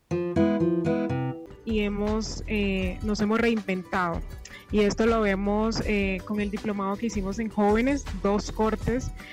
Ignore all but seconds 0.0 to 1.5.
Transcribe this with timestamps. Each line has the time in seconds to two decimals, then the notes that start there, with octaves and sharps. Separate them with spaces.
0.11 F3
0.36 G#3 B3 E4
0.60 F3
0.85 G#3 B3 E4
1.09 C3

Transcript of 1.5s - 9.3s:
y hemos, eh, nos hemos reinventado y esto lo vemos eh, con el diplomado que hicimos en jóvenes, dos cortes,